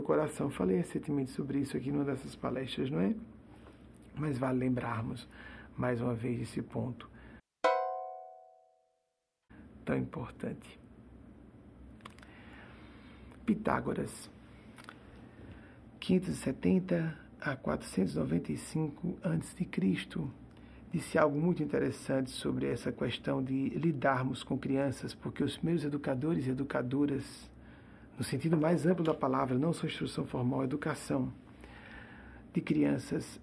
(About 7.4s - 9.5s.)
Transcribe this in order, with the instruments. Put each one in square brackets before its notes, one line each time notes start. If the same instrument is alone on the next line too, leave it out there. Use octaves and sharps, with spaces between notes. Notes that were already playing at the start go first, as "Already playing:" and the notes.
[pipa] B4 C5 E5 F#5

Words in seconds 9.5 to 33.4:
tão importante. Pitágoras, 570 a 495 a.C., disse algo muito interessante sobre essa questão de lidarmos com crianças, porque os primeiros educadores e educadoras, no sentido mais amplo da palavra, não são instrução formal, educação de crianças